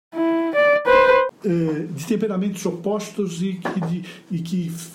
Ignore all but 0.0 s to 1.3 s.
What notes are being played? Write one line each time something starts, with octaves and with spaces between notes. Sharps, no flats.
E4
D5
B4 C5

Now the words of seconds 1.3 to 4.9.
eh, de temperamentos opostos e que, de, e que